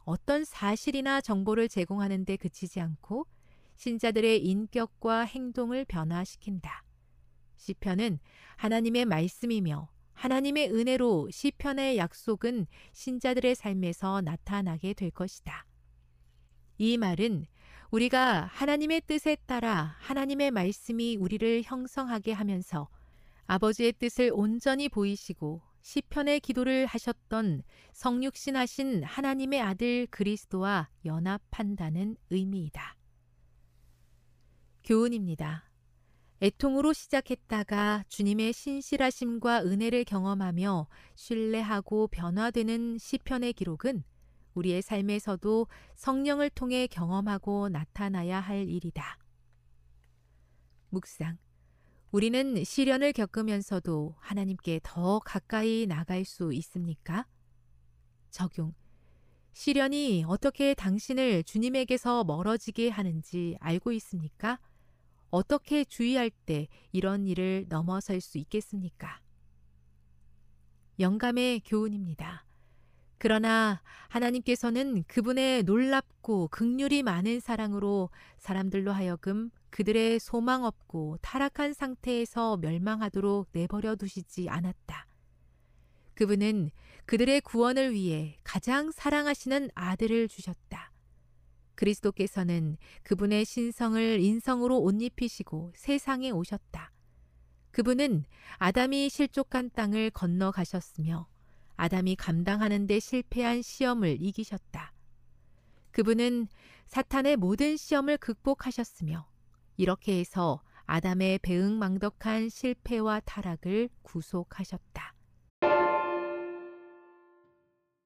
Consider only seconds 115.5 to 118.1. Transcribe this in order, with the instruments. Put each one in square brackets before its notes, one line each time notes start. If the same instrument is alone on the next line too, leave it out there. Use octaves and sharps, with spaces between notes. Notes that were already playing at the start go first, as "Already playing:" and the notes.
[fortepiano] F4 D5 A5